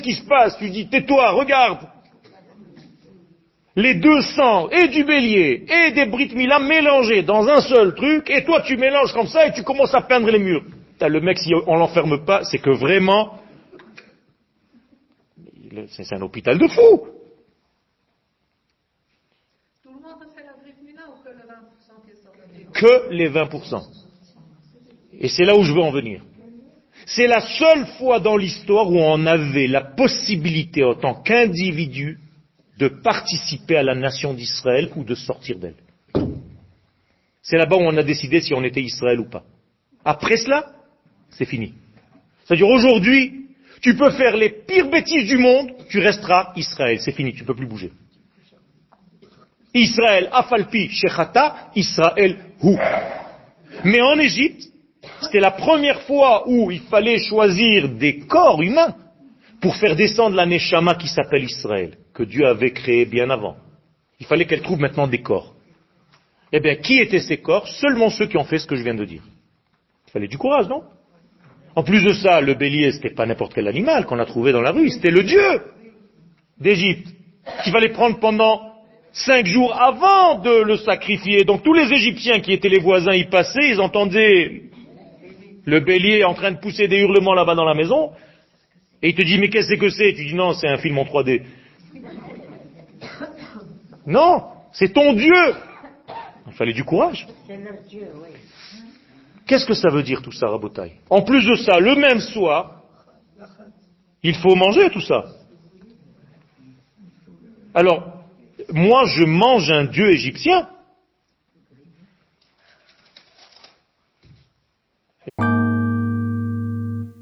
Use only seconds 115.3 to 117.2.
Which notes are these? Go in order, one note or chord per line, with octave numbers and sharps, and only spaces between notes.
G#2 A#3 D6 G6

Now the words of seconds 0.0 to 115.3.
qui se passe? Tu dis, tais-toi, regarde. Les deux sangs, et du bélier, et des Brit Mila mélangés dans un seul truc, et toi tu mélanges comme ça et tu commences à peindre les murs. T'as le mec, si on l'enferme pas, c'est que vraiment, c'est un hôpital de fou. Tout le monde a fait la grippe Mina ou que le 20% qui est sur le livre que les 20%. Et c'est là où je veux en venir. C'est la seule fois dans l'histoire où on avait la possibilité en tant qu'individu de participer à la nation d'Israël ou de sortir d'elle. C'est là-bas où on a décidé si on était Israël ou pas. Après cela, c'est fini. C'est-à-dire aujourd'hui, tu peux faire les pires bêtises du monde, tu resteras Israël. C'est fini, tu peux plus bouger. Israël, afalpi, shechata, Israël, hu. Mais en Égypte, c'était la première fois où il fallait choisir des corps humains pour faire descendre la Neshama qui s'appelle Israël, que Dieu avait créé bien avant. Il fallait qu'elle trouve maintenant des corps. Eh bien, qui étaient ces corps? Seulement ceux qui ont fait ce que je viens de dire. Il fallait du courage, non? En plus de ça, le bélier, c'était pas n'importe quel animal qu'on a trouvé dans la rue, c'était le Dieu d'Égypte, qu'il fallait prendre pendant cinq jours avant de le sacrifier. Donc tous les Égyptiens qui étaient les voisins y passaient, ils entendaient le bélier en train de pousser des hurlements là-bas dans la maison, et il te dit, mais qu'est-ce que c'est? Tu dis, non, c'est un film en 3D. Non, c'est ton Dieu. Il fallait du courage. Qu'est-ce que ça veut dire tout ça, Rabotaï En plus de ça, le même soir, il faut manger tout ça. Alors, moi je mange un dieu égyptien. Et